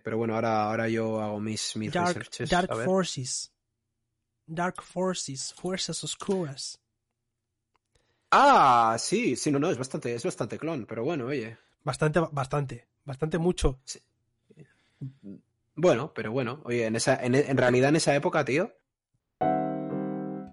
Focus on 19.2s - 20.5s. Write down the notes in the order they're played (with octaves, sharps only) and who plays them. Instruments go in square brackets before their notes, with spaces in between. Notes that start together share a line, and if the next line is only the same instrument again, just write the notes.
[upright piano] D#3 G3 C4 [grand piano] E5 F#5
[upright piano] D#3 G3 C4